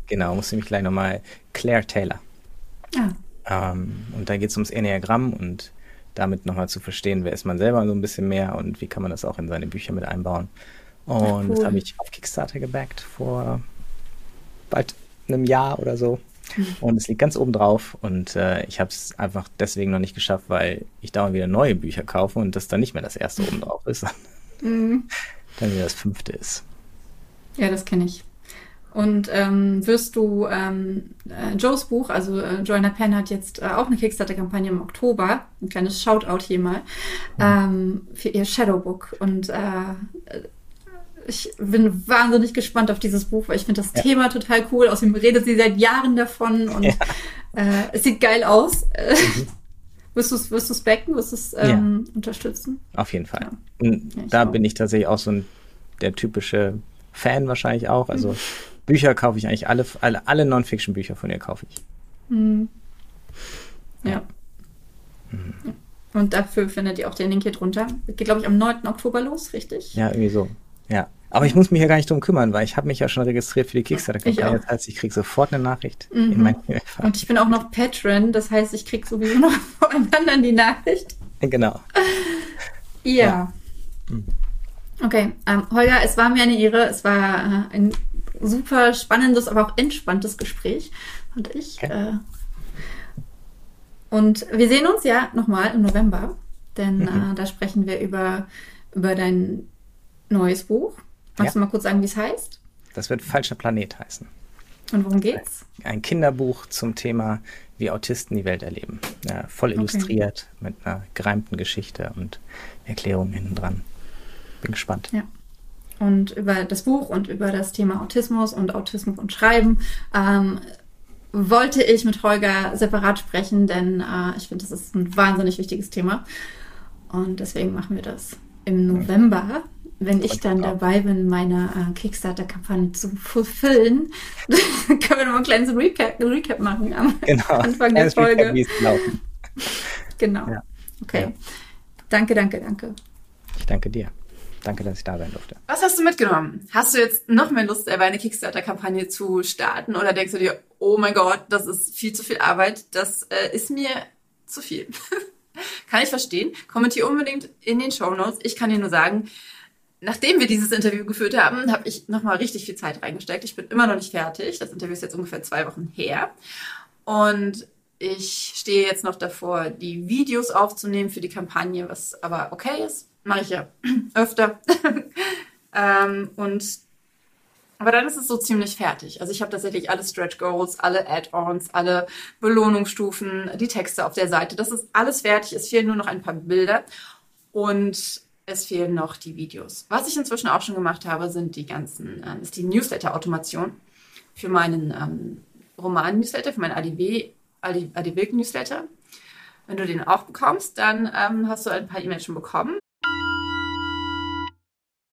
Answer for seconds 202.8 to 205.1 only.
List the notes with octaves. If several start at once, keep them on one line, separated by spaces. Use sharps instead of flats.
F2 D4 E4 B5 F6